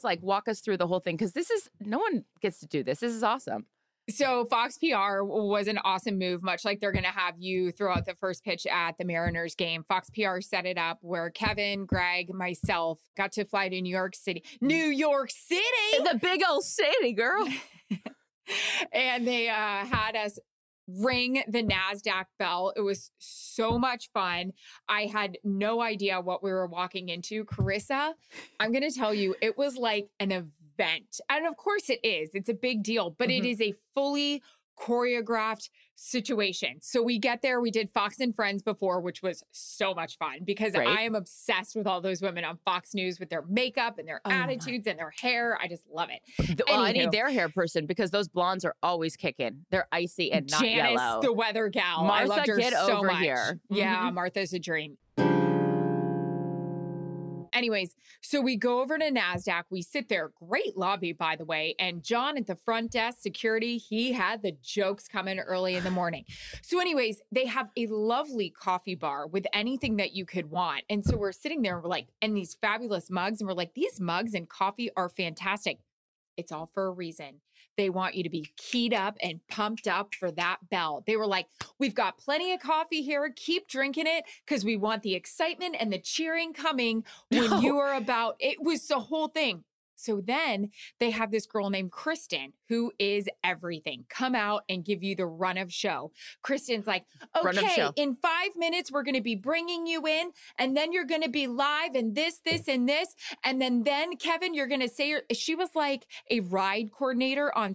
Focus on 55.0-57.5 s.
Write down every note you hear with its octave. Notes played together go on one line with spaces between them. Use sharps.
C#3 F3 G3 D4